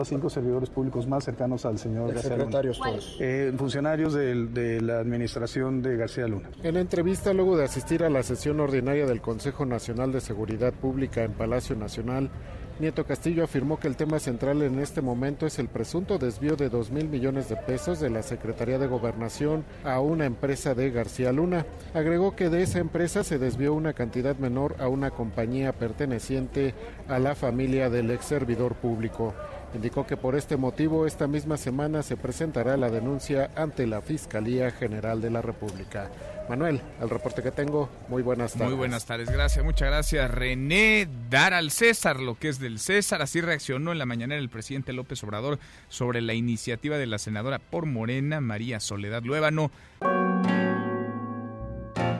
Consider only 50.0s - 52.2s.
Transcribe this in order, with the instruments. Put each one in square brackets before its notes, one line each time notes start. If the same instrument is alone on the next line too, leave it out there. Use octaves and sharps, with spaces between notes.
[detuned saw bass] F#3 [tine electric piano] A#3 B3 G4 [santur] C#5 G5
[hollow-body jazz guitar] A2 C#4
[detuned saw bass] B1
[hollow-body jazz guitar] F2 F3 [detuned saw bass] A#2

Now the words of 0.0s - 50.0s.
a cinco servidores públicos más cercanos al señor García Luna. Secretarios todos. Eh, funcionarios del- de la administración de García Luna. En entrevista luego de asistir a la sesión ordinaria del Consejo Nacional de Seguridad Pública en Palacio Nacional, Nieto Castillo afirmó que el tema central en este momento es el presunto desvío de 2 mil millones de pesos de la Secretaría de Gobernación a una empresa de García Luna. Agregó que de esa empresa se desvió una cantidad menor a una compañía perteneciente a la familia del ex servidor público. Indicó que por este motivo esta misma semana se presentará la denuncia ante la Fiscalía General de la República. Manuel, el reporte que tengo, muy buenas tardes. Muy buenas tardes, gracias, muchas gracias. René, dar al César lo que es del César. Así reaccionó en la mañana el presidente López Obrador sobre la iniciativa de la senadora por Morena, María Soledad Luébano.